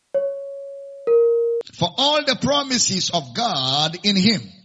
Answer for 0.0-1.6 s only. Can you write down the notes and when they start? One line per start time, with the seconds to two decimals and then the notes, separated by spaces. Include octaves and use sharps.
0.14 C#5
1.07 A#4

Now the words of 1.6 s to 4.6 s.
For all the promises of God in him